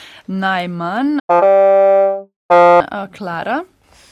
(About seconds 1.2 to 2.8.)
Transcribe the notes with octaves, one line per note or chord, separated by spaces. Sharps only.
F3
G3
F3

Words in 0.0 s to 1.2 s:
najmanj.